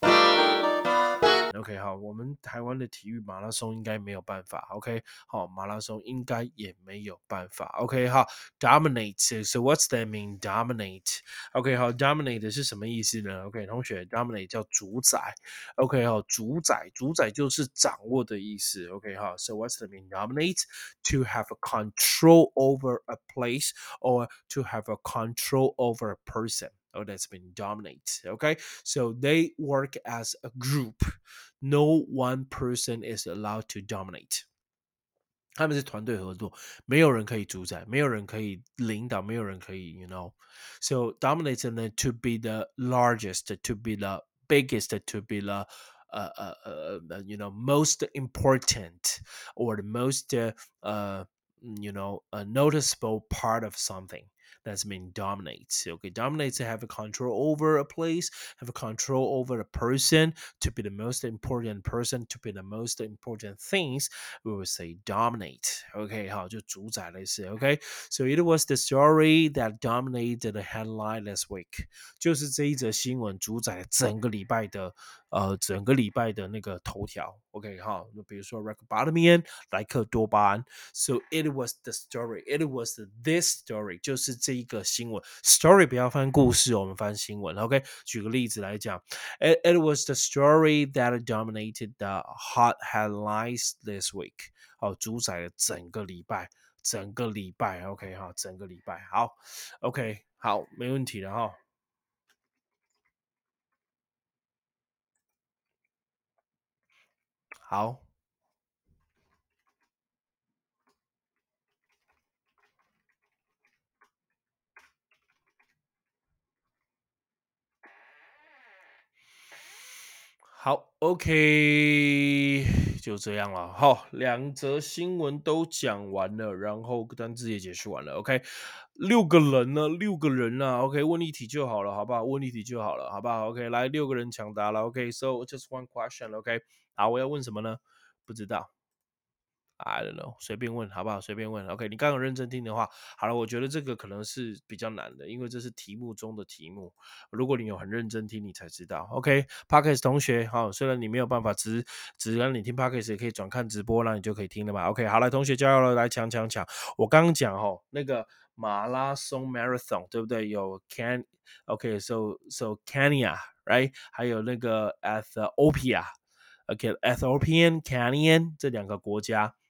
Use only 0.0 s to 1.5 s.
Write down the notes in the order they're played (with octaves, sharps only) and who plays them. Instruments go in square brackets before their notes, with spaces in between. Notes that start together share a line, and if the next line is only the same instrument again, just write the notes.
[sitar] G3 A3 D4 [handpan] F4 D#5 [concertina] B4 F5 A#5
[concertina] D#4 A#4 G5
D#4 D5 D6
[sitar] B3 [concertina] D5 F5
[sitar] F#4 G#4 [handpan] A#4 [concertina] E5 F#5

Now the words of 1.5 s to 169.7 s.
OK，好，我们台湾的体育马拉松应该没有办法。OK，好，马拉松应该也没有办法。OK，好，dominate. So what's that mean? Dominate. OK，好，dominate 是什么意思呢？OK，同学，dominate 叫主宰。OK，好。主宰，主宰就是掌握的意思。OK 哈，So what's the mean? Dominate to have a control over a place or to have a control over a person. Oh, that's been dominate. Okay, so they work as a group. No one person is allowed to dominate. 他们是团队合作，没有人可以主宰，没有人可以领导，没有人可以，you know. So dominate and to be the largest, to be the biggest, to be the uh, uh, uh, uh, you know most important or the most uh, uh you know a noticeable part of something that's mean dominates. Okay, dominates to have a control over a place, have a control over a person, to be the most important person, to be the most important things. We would say dominate. Okay, 好，就主宰类似。Okay, so it was the story that dominated the headline this week. 就是这一则新闻主宰整个礼拜的呃整个礼拜的那个头条。OK，哈，那比如说 Recobotamian 莱克多巴胺。So it was the story. It was this story. 就是这一个新闻，story 不要翻故事，我们翻新闻。OK，举个例子来讲，it it was the story that dominated the hot headlines this week。好，主宰了整个礼拜，整个礼拜。OK 哈，整个礼拜。好，OK，好，没问题的哈。好。好，OK，就这样了。好，两则新闻都讲完了，然后单字也解释完了。OK，六个人呢？六个人呢？OK，问一题就好了，好不好？问一题就好了，好不好？OK，来，六个人抢答了。OK，so just one question。OK，好，我要问什么呢？不知道。I don't know，随便问好不好？随便问。OK，你刚刚认真听的话，好了，我觉得这个可能是比较难的，因为这是题目中的题目。如果你有很认真听，你才知道。OK，Parkes 同学，好，虽然你没有办法只 只让你听 Parkes，也可以转看直播，那你就可以听了吧？OK，好了，同学加油了，来抢抢抢！我刚刚讲哦，那个马拉松 Marathon 对不对？有 Can，OK，so so Kenya，right？还有那个 Ethiopia，OK，Ethiopian Kenyan 这两个国家。